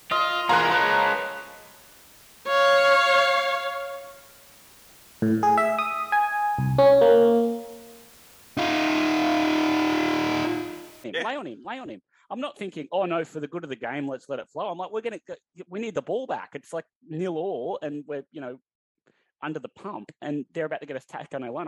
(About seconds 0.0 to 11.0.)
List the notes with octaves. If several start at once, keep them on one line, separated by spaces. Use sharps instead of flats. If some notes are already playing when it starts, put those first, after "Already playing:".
F4 D#5
E3 F3 G#3 A#3 A#5 C6 F#6
G#3 C#4 B4
C#5 F5
A2
G#4
E5
D#6
G#5
C2
C#4
A#3
D#4 F4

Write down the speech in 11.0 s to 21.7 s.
him, Yeah. lay on him, lay on him. I'm not thinking, oh no, for the good of the game, let's let it flow. I'm like, we're gonna, go, we need the ball back. It's like nil all, and we're you know under the pump, and they're about to get us tacked on our line.